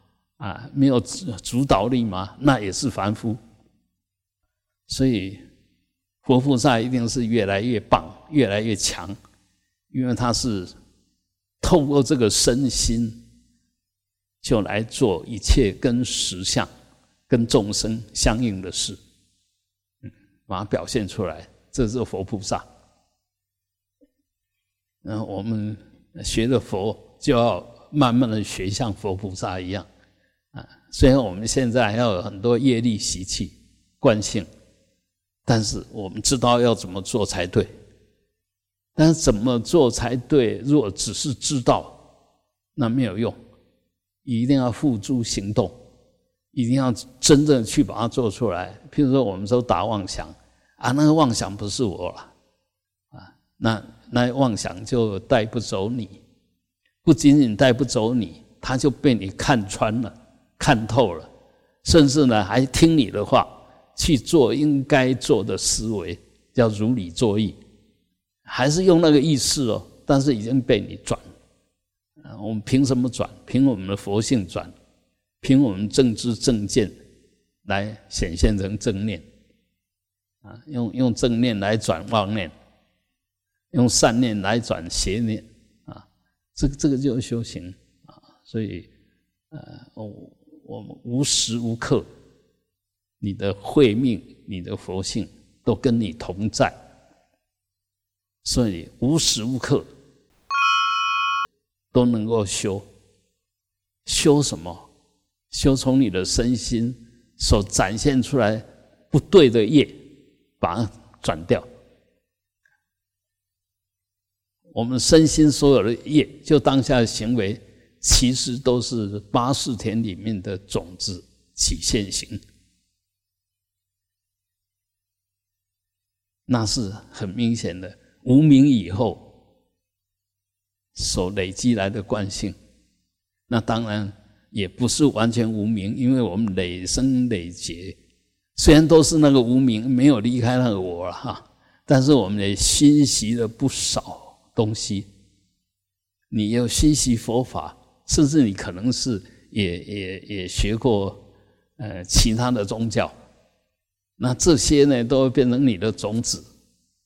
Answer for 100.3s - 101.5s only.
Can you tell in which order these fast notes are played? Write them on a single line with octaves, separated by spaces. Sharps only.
C#6 F6 D#7 E6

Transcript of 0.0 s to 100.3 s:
啊，没有主导力吗？那也是凡夫。所以，活菩萨一定是越来越棒，越来越强，因为他是。透过这个身心，就来做一切跟实相、跟众生相应的事，把它表现出来，这是佛菩萨。那我们学了佛，就要慢慢的学像佛菩萨一样啊。虽然我们现在还有很多业力习气惯性，但是我们知道要怎么做才对。但是怎么做才对？如果只是知道，那没有用，一定要付诸行动，一定要真正去把它做出来。譬如说，我们说打妄想啊，那个妄想不是我了啊，那那妄想就带不走你，不仅仅带不走你，他就被你看穿了、看透了，甚至呢还听你的话去做应该做的思维，叫如理作意。还是用那个意识哦，但是已经被你转啊！我们凭什么转？凭我们的佛性转，凭我们正知正见来显现成正念啊！用用正念来转妄念，用善念来转邪念啊！这个这个就是修行啊！所以呃，我我们无时无刻，你的慧命、你的佛性都跟你同在。所以无时无刻